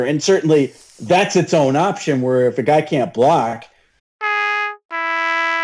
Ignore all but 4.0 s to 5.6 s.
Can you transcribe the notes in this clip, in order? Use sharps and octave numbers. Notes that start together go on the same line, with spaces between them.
G#4
E4